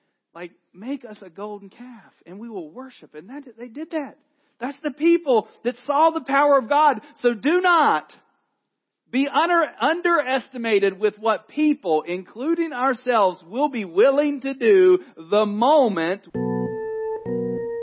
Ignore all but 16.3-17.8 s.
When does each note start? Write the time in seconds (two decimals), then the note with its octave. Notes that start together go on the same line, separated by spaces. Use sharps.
16.34 B2 F#3 B3 A4
17.26 B2 F#3 B3 A#4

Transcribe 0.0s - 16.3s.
Like, make us a golden calf, and we will worship. And that, they did that. That's the people that saw the power of God. So do not be under, underestimated with what people, including ourselves, will be willing to do the moment